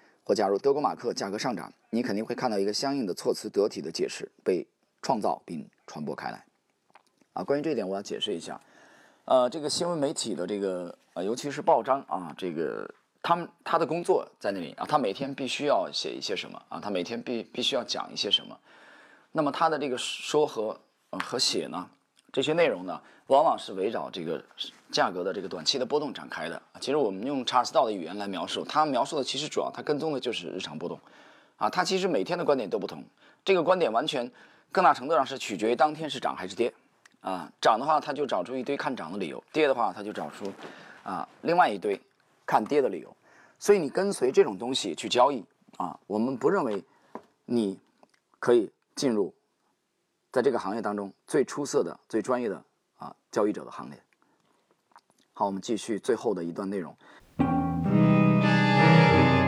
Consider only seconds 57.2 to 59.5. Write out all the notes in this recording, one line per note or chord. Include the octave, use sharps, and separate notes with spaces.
E2 C#4 G5
C3 E3 G3 G#3 D#4
D4 G#4
C#3 E3 A#4
F#2 C3 D#4